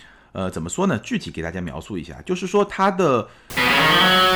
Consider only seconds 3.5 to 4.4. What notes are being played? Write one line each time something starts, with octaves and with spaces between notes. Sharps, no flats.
B2
C#3
D#3
F3
F#3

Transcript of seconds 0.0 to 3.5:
呃，怎么说呢？具体给大家描述一下，就是说它的。